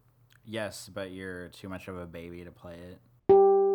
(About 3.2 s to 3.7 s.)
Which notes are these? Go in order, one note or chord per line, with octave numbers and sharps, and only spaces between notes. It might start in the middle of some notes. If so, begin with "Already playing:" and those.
G4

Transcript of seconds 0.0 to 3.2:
Yes, but you're too much of a baby to play it.